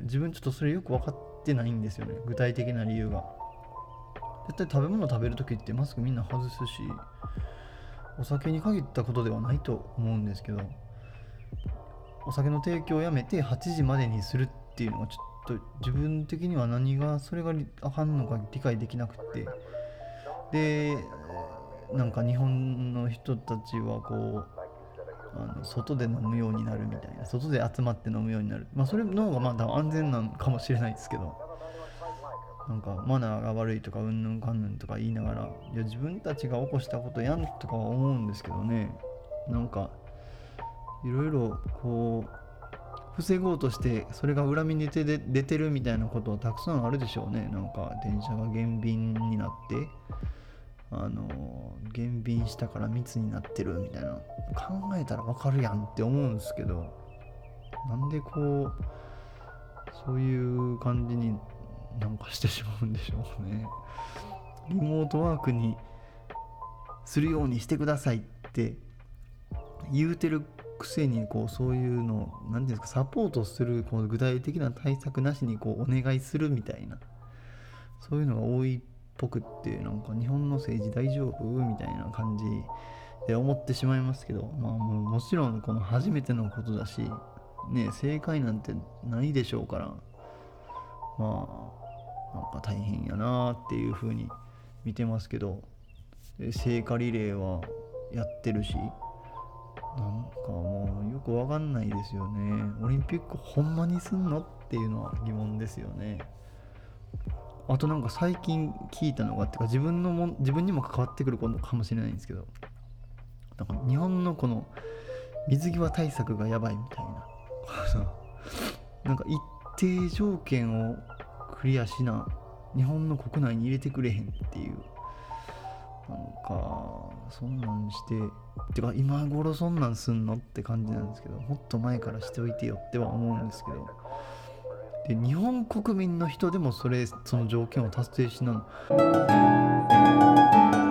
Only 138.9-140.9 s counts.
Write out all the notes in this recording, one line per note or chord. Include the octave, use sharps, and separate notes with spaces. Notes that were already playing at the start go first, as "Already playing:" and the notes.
Already playing: C#3 E3 A3 D4
E5
F#5
E2 B2 G#3 D4 G#5
E2 B2 G#3 D4 G#5
G#5
F#5
G#5
D2 D3 G#3 B3 A5
F#5